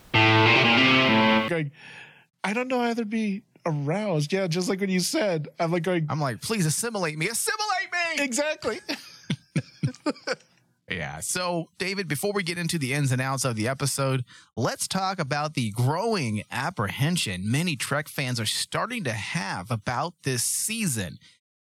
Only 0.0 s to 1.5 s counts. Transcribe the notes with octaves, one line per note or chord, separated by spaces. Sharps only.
A2
A#2
C3
A#2
C3
A2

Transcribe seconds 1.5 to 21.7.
going, I don't know either be aroused. Yeah, just like when you said, I'm like going I'm like, please assimilate me. Assimilate me. exactly. Yeah. So, David, before we get into the ins and outs of the episode, let's talk about the growing apprehension many Trek fans are starting to have about this season.